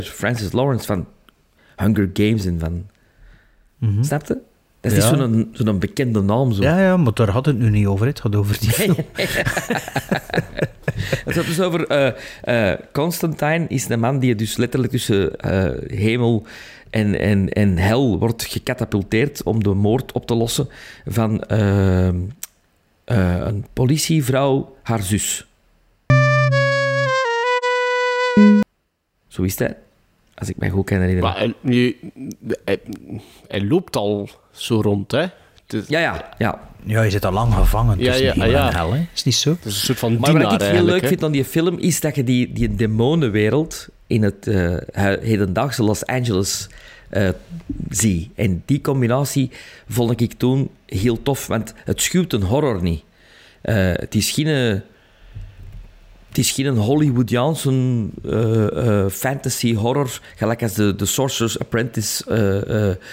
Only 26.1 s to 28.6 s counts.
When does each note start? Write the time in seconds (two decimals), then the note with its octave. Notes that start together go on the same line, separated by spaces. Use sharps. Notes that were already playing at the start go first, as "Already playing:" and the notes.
Already playing: C3 D5
26.50 C#5
27.06 C5
27.25 A#4
27.43 B4
27.62 B4
28.37 G#3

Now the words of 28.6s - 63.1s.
Zo is dat, als ik mij goed herinneren. Maar hij, nu, hij, hij loopt al zo rond, hè? Het Ja, ja, ja. Ja, je zit al lang gevangen Ja, tussen ja, hemel ja. en hel. Hè? Is niet zo? Het is een soort van Maar wat ik heel leuk vind aan die film, is dat je die, die demonenwereld in het eh, hu- hedendaagse Los Angeles eh zie. En die combinatie vond ik toen heel tof, want het schuwt een horror niet. Eh, het is geen... het is geen Hollywoodiaanse eh, eh, fantasy horror, gelijk als de, de Sorcerer's Apprentice eh, eh,